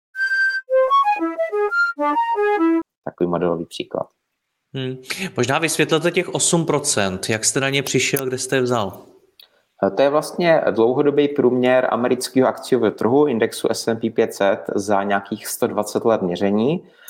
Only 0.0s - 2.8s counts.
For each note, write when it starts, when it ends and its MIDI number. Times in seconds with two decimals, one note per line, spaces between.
0.16 0.55 91
0.69 0.88 72
0.89 1.00 85
1.04 1.16 80
1.20 1.34 64
1.38 1.47 76
1.51 1.66 68
1.71 1.88 89
1.98 2.13 62
2.14 2.32 82
2.35 2.55 68
2.59 2.77 64